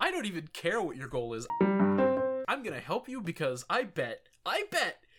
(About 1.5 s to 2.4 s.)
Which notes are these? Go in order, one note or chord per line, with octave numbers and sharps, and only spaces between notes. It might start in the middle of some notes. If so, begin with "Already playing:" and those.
Already playing: A#5
G3
G2
C4
C4